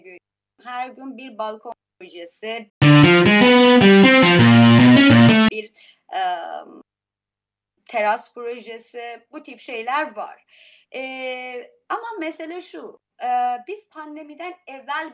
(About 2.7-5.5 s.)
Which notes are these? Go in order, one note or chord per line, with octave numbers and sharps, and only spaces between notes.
D3
F3
G#3
B3
G3
C4
F3
A#2
B2
C#4
A#2
A3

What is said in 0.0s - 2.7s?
görüyorum. Her gün bir balkon projesi,